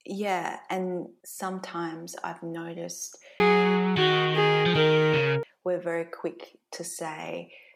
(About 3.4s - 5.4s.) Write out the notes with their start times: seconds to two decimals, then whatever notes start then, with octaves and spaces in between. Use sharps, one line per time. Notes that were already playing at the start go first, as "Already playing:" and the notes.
Already playing: F#3 G#4
3.97 D#3 F#4
4.36 G#4
4.66 F3
4.75 D#3 A#4
5.14 C#3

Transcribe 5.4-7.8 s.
we're very quick to say